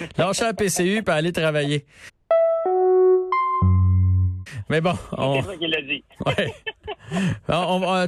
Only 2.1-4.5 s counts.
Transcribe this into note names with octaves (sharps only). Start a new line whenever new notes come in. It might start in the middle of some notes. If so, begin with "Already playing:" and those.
E5
F#4
C6
F#2